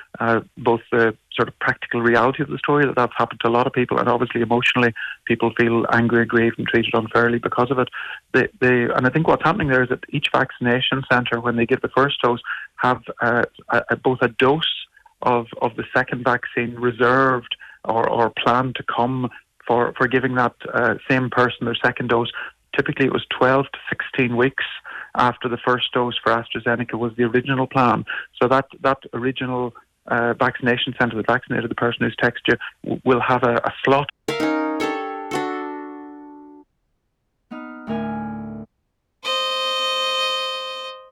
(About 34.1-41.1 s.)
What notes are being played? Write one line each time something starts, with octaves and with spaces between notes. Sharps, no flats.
A#4 E5 F5
C#4 D#4
D4 G4 A4 C#5
D4 F#4 A4
B3 D#4 F6
D2 A2 A#4 G#5 F6
C5 D#5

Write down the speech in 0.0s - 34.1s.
uh, both the sort of practical reality of the story that that's happened to a lot of people, and obviously emotionally, people feel angry, aggrieved, and treated unfairly because of it. They, they, and I think what's happening there is that each vaccination centre, when they give the first dose, have uh, a, both a dose of, of the second vaccine reserved or, or planned to come for, for giving that uh, same person their second dose. Typically, it was 12 to 16 weeks after the first dose for AstraZeneca was the original plan. So that that original uh, vaccination centre that vaccinated the person who's texted you will have a, a slot,